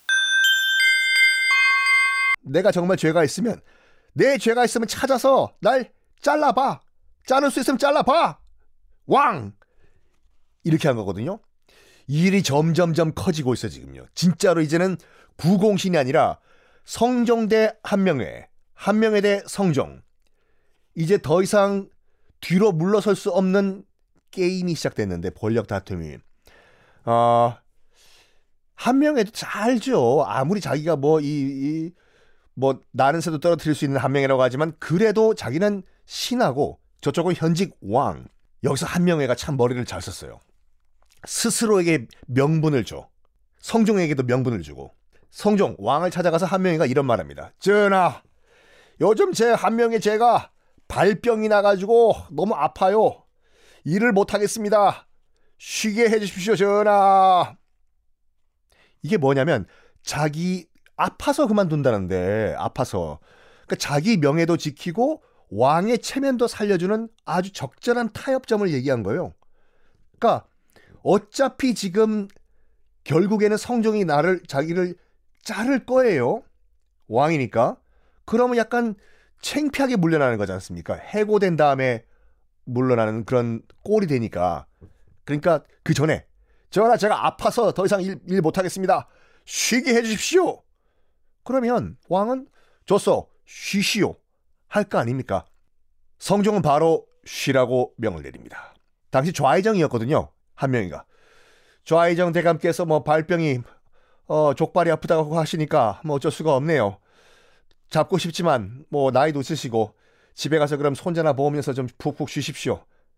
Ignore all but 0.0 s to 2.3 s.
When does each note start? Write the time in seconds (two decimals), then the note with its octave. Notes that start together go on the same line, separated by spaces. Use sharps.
0.09 G6
0.44 G7
0.80 C7
1.16 C7
1.51 C#6
1.86 C7